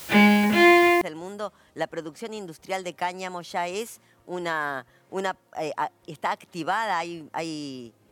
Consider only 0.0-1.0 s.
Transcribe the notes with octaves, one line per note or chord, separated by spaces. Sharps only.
G#3
F4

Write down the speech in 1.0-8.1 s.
del mundo, la producción industrial de cáñamo ya es una, una eh, está activada, hay, hay